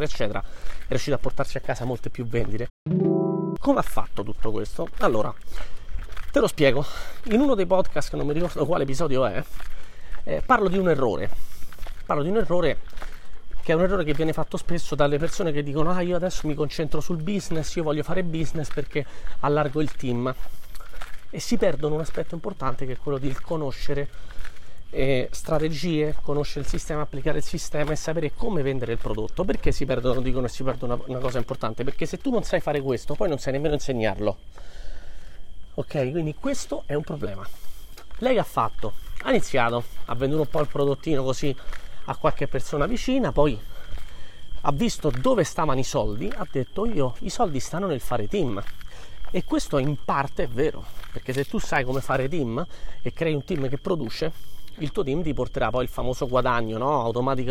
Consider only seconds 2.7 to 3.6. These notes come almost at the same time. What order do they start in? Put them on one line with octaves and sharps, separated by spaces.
D#3 F#3 G#3 G4 E4